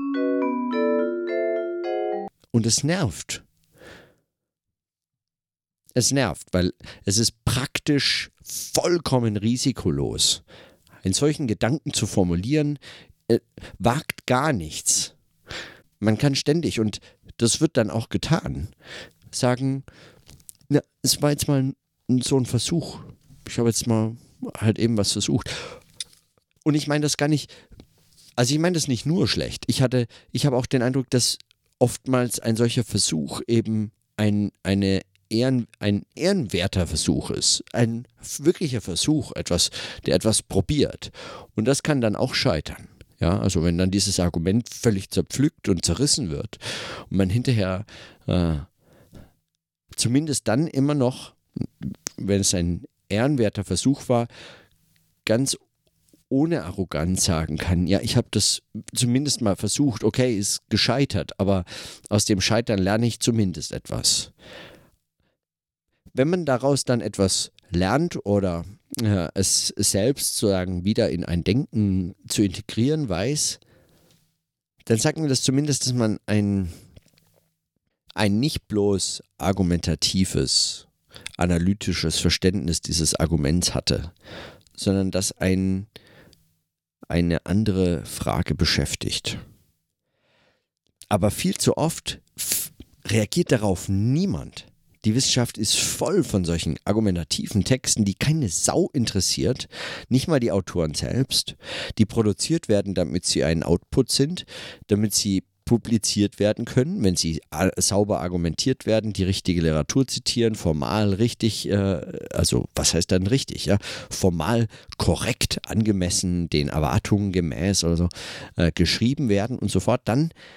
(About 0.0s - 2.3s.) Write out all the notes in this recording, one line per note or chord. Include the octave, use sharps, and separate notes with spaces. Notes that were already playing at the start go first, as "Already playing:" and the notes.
Already playing: C#4
F#4 B4 D#5
B3
E4 A4 D5
F4
A4 C5 E5
F4
G#4 C5 D#5 F#5
G3